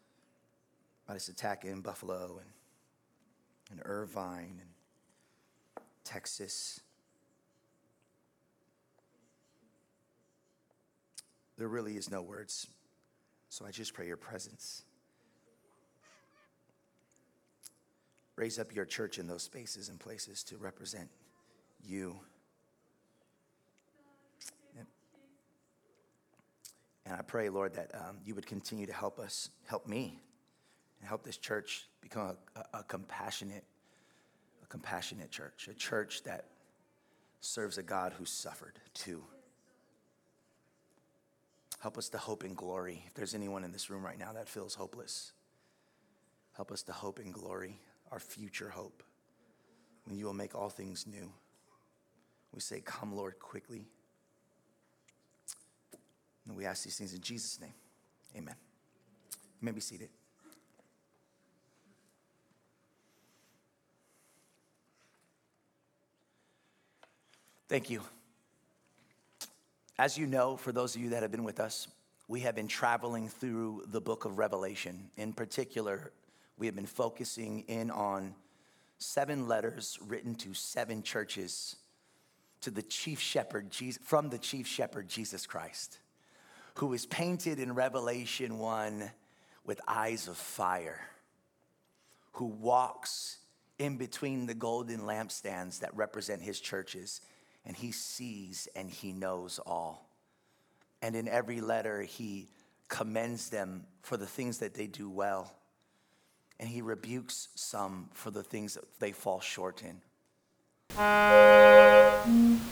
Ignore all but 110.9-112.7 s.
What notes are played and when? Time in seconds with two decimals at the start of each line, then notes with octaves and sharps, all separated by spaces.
110.98 G#3
111.30 C5
112.25 A#3